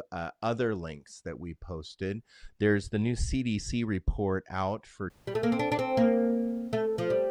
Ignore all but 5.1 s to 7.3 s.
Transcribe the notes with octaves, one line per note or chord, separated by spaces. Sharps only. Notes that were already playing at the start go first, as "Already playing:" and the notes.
G3
A3
A#3
C4
D4
D4
C4
A#3
A3
F3
G3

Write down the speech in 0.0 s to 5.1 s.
uh, other links that we posted. There's the new CDC report out for